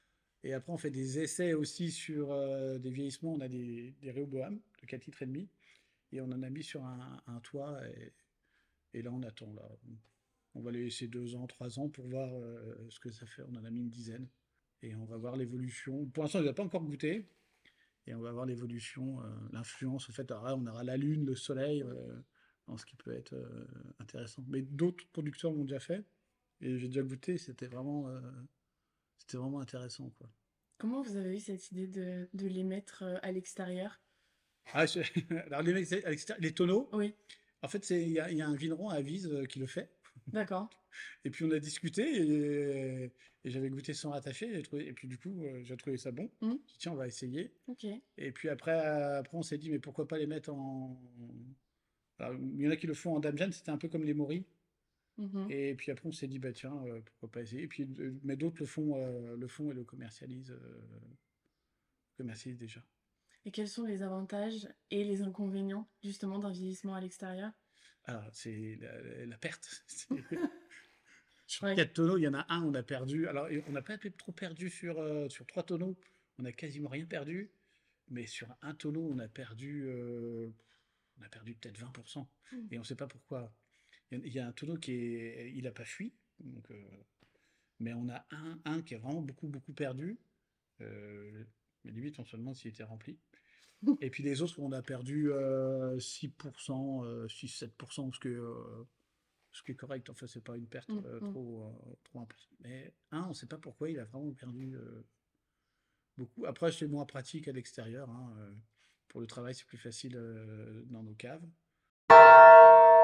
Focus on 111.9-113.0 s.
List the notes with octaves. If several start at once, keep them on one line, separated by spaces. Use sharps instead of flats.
A#4 E5 G5 A#5 C#6 A6